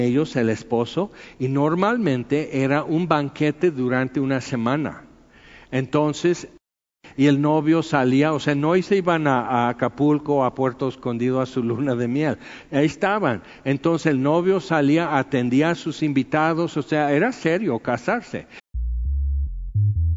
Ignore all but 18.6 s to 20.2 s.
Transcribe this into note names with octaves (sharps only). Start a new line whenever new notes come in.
A#1
C#2
F1
G#2
E2